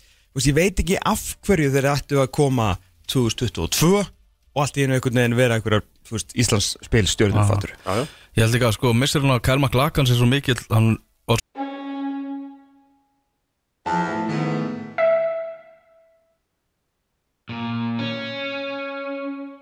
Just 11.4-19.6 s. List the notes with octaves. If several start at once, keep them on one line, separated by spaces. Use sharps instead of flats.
C#4
E2 F3 A5
A2
G#2 D#3 A3 B3
E5
A#2
C#4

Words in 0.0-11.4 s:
veist, ég veit ekki af hverju þeir ættu að koma 2022 og allt í einu einhvern veginn vera einhverjar Íslands spilstjörnum Aha. fattur Já, já Ég held ekki að sko missir hann á Kyle McLachlan sem svo mikil hann var